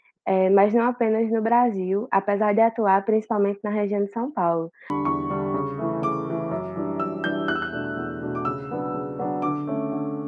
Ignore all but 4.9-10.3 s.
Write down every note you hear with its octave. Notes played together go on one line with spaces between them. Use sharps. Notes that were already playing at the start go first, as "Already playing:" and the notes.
Already playing: E2 D3 G3 D4 B5 C#6
E2 C#6
D3 G3 D4
C#3
E3 A3
C#3 D6
E3 A3
F#2
E3 G3 D4
F#2 E6
E3 G3 D4 G6
E2 F#6
E6
F#6
B2 A3 D4
E2
B2 A3 D4
D6
C#3 E6
F#3 B3 D4
C#3
F#3 B3 D4
D3 D6
A3 C#4
D3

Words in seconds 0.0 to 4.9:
é, mas não apenas no Brasil, apesar de atuar principalmente na região de São Paulo.